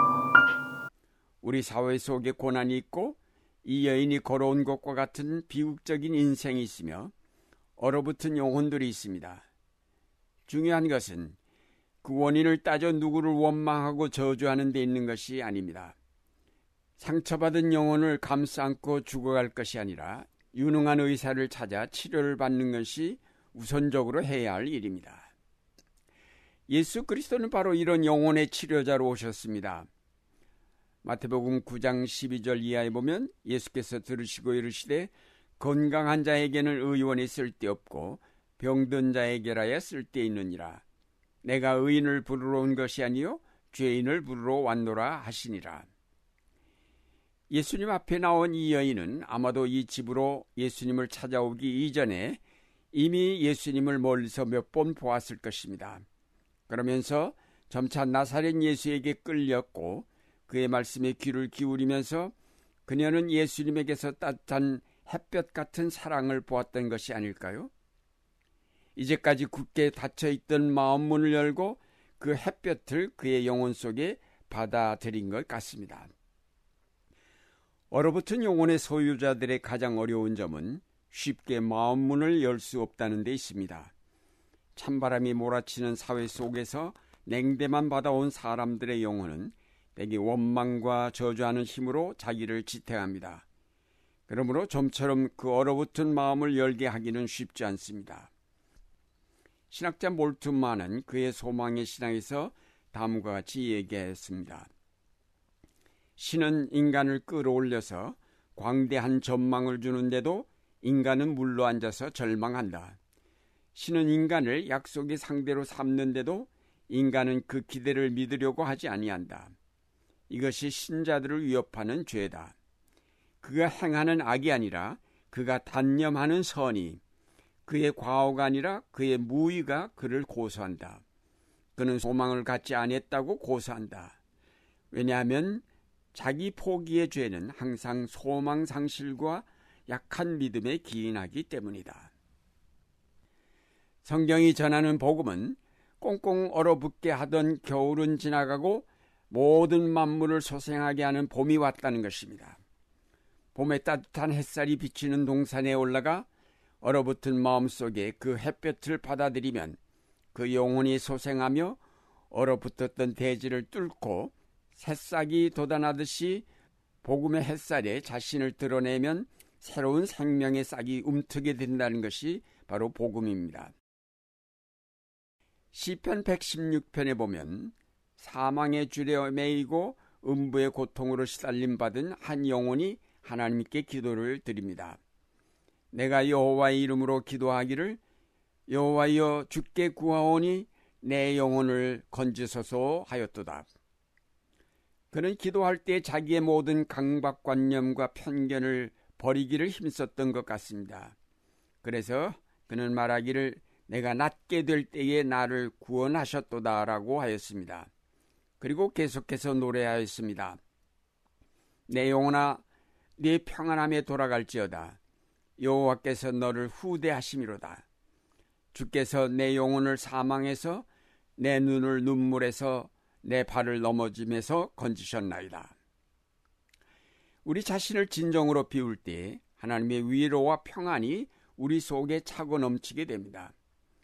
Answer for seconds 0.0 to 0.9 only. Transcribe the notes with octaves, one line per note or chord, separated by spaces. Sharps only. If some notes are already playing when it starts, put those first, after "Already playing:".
Already playing: D6
F6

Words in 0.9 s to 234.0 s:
우리 사회 속에 고난이 있고 이 여인이 걸어온 것과 같은 비극적인 인생이 있으며 얼어붙은 영혼들이 있습니다. 중요한 것은 그 원인을 따져 누구를 원망하고 저주하는 데 있는 것이 아닙니다. 상처받은 영혼을 감싸 안고 죽어갈 것이 아니라 유능한 의사를 찾아 치료를 받는 것이 우선적으로 해야 할 일입니다. 예수 그리스도는 바로 이런 영혼의 치료자로 오셨습니다. 마태복음 9장 12절 이하에 보면 예수께서 들으시고 이르시되 건강한 자에게는 의원이 쓸데없고 병든 자에게라야 쓸데있느니라. 내가 의인을 부르러 온 것이 아니요 죄인을 부르러 왔노라 하시니라. 예수님 앞에 나온 이 여인은 아마도 이 집으로 예수님을 찾아오기 이전에 이미 예수님을 멀리서 몇 번 보았을 것입니다. 그러면서 점차 나사렛 예수에게 끌렸고 그의 말씀에 귀를 기울이면서 그녀는 예수님에게서 따뜻한 햇볕 같은 사랑을 보았던 것이 아닐까요? 이제까지 굳게 닫혀 있던 마음 문을 열고 그 햇볕을 그의 영혼 속에 받아들인 것 같습니다. 얼어붙은 영혼의 소유자들의 가장 어려운 점은 쉽게 마음 문을 열 수 없다는 데 있습니다. 찬바람이 몰아치는 사회 속에서 냉대만 받아온 사람들의 영혼은 대기 원망과 저주하는 힘으로 자기를 지탱합니다. 그러므로 좀처럼 그 얼어붙은 마음을 열게 하기는 쉽지 않습니다. 신학자 몰투만은 그의 소망의 신앙에서 다음과 같이 얘기했습니다. 신은 인간을 끌어올려서 광대한 전망을 주는데도 인간은 물로 앉아서 절망한다. 신은 인간을 약속의 상대로 삼는데도 인간은 그 기대를 믿으려고 하지 아니한다. 이것이 신자들을 위협하는 죄다. 그가 행하는 악이 아니라 그가 단념하는 선이 그의 과오가 아니라 그의 무의가 그를 고소한다. 그는 소망을 갖지 않았다고 고소한다. 왜냐하면 자기 포기의 죄는 항상 소망 상실과 약한 믿음에 기인하기 때문이다. 성경이 전하는 복음은 꽁꽁 얼어붙게 하던 겨울은 지나가고 모든 만물을 소생하게 하는 봄이 왔다는 것입니다. 봄에 따뜻한 햇살이 비치는 동산에 올라가 얼어붙은 마음 속에 그 햇볕을 받아들이면 그 영혼이 소생하며 얼어붙었던 대지를 뚫고 새싹이 돋아나듯이 복음의 햇살에 자신을 드러내면 새로운 생명의 싹이 움트게 된다는 것이 바로 복음입니다. 시편 116편에 보면 사망의 줄에 매이고 음부의 고통으로 시달림 받은 한 영혼이 하나님께 기도를 드립니다. 내가 여호와의 이름으로 기도하기를 여호와여 주께 구하오니 내 영혼을 건지소서 하였도다. 그는 기도할 때 자기의 모든 강박관념과 편견을 버리기를 힘썼던 것 같습니다. 그래서 그는 말하기를 내가 낫게 될 때에 나를 구원하셨도다라고 하였습니다. 그리고 계속해서 노래하였습니다. 내 영혼아 네 평안함에 돌아갈지어다. 여호와께서 너를 후대하심이로다. 주께서 내 영혼을 사망해서 내 눈을 눈물에서 내 발을 넘어짐에서 건지셨나이다. 우리 자신을 진정으로 비울 때 하나님의 위로와 평안이 우리 속에 차고 넘치게 됩니다.